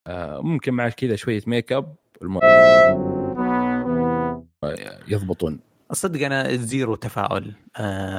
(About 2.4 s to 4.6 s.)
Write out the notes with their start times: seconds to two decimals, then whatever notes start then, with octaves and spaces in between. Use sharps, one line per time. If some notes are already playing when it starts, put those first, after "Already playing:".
Already playing: B1 A2 G3 C5 E5
2.81 G1 F#2 F#3 C4
3.33 B1 B2 F#3 B3
3.84 E2 C3 E3 B3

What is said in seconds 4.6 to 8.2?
يضبطون صدق أنا زيرو تفاؤل.